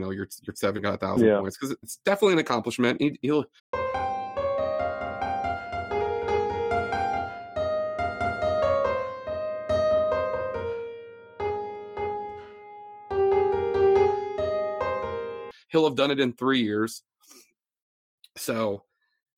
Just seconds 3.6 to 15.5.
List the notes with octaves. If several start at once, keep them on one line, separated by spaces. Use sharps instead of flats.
C5
G5
C#5
D#5
F5
F5
G5
F5
F5
G#4
A#4
A#4
G#4
A#4
F5
G5
F5
D#5
F5
F5
D#5
C#5
C5
D#5
D#5
D#5
C5
C5
A#4
G#4
G#4
G4
G#4
A#4
G4
G#4
D#5
C5
A#4